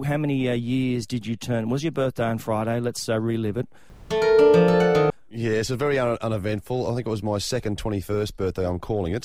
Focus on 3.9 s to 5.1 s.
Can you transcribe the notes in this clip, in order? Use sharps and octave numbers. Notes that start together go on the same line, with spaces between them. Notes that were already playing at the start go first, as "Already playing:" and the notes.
A3
A#4
D4
F3
A4
F#5
D#3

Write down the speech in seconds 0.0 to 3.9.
How many uh, years did you turn? Was your birthday on Friday? Let's uh, relive it.